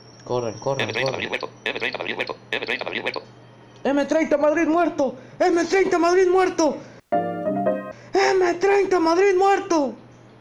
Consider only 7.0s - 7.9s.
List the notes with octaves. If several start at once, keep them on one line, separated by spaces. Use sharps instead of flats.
G#2 F3 A#3 D5 F5
C3 G3 D4 D#5
F5
C5 D#5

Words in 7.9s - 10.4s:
M30 Madrid muerto.